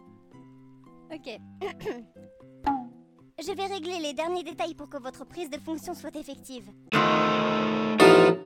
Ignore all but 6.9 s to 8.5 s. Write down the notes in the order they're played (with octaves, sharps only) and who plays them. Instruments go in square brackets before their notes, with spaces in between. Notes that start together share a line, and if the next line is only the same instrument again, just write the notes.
[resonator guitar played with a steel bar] E2 D#3 F3 [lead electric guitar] A3 D#4
[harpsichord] A1 B3 A5 [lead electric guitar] F3 [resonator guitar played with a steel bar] D#4